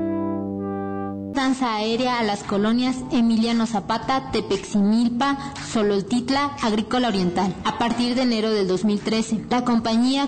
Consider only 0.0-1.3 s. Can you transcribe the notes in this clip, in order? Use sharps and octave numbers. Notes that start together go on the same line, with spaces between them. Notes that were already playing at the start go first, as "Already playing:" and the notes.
Already playing: G2 G3 E4
G4